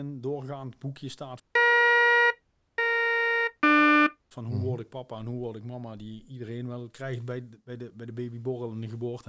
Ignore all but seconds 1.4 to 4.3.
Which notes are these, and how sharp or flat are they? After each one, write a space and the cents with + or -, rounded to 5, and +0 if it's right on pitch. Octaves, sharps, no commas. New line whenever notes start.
A#4 +35
A#4 -5
D4 +30